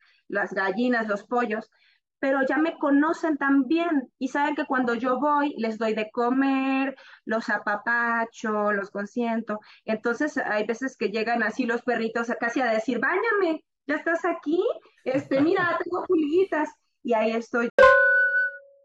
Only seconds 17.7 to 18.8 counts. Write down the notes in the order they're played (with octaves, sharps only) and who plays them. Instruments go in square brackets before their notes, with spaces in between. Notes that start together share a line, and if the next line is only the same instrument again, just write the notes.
[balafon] C5 C6 [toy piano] C#5 [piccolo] F#6